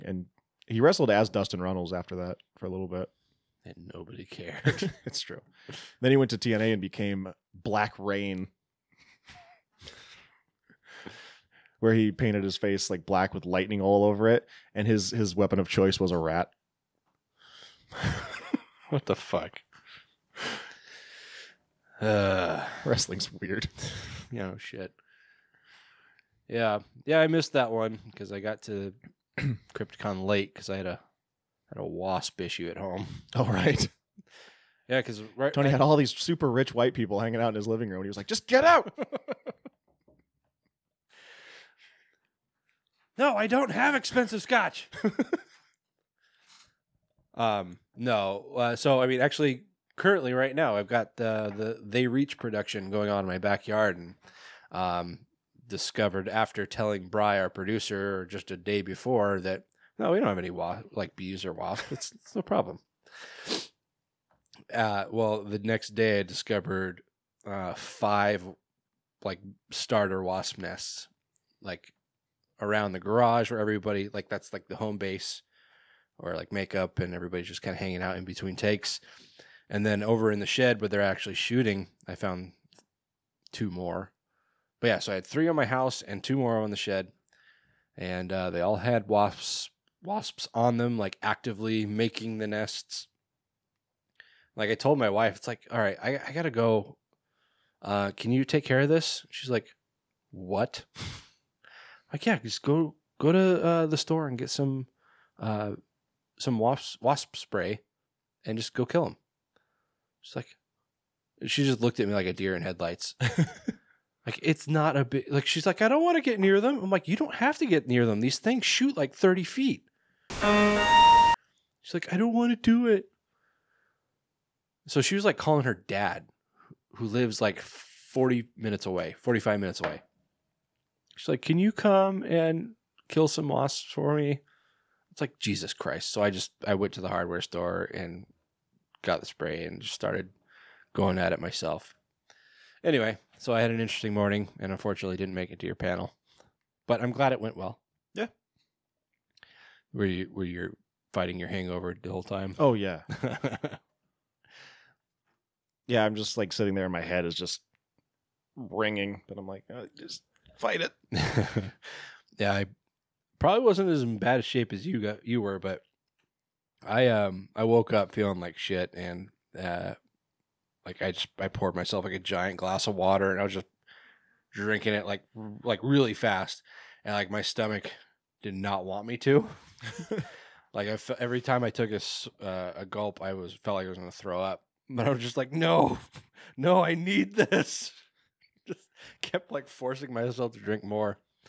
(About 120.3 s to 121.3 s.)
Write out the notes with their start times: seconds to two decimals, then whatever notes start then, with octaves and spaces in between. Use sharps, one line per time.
120.41 G#3
120.78 A#5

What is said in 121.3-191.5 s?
she's like i don't want to do it so she was like calling her dad who lives like 40 minutes away 45 minutes away she's like can you come and kill some wasps for me. It's like Jesus Christ. So I just I went to the hardware store and got the spray and just started going at it myself. Anyway, so I had an interesting morning and unfortunately didn't make it to your panel. But I'm glad it went well. Yeah. Were you were you fighting your hangover the whole time? Oh yeah, yeah. I'm just like sitting there. And my head is just ringing, but I'm like, uh, just fight it. yeah, I probably wasn't as in bad a shape as you got you were, but I um I woke up feeling like shit and uh like I just I poured myself like a giant glass of water and I was just drinking it like like really fast and like my stomach did not want me to. like I fe- every time I took a uh, a gulp, I was felt like I was going to throw up, but I was just like, no, no, I need this. just kept like forcing myself to drink more